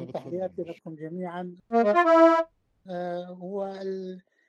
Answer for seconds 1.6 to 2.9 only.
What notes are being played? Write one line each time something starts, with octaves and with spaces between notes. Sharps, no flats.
A#3
G#3
F4
E4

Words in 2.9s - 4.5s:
آه، هو ال-